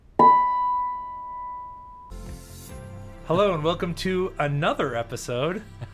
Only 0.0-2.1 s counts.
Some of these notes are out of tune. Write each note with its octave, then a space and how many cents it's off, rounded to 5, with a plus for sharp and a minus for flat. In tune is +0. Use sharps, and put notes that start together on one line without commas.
B5 +5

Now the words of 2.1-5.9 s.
Hello, and welcome to another episode